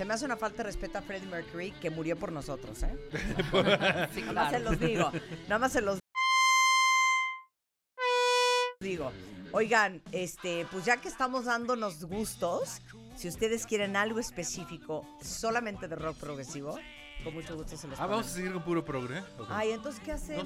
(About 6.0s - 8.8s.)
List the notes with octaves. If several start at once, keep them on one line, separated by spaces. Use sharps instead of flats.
C6
B4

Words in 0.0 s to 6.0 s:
me hace una falta de respeto a Freddie Mercury que murió por nosotros, ¿eh? Sí, Nada más se claro. los digo, nada más se los